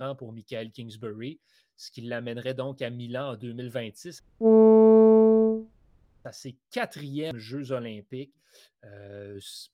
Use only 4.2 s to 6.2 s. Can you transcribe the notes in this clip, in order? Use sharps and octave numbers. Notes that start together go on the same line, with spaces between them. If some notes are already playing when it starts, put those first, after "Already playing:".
A3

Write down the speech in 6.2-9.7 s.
à ses quatrièmes Jeux olympiques euh,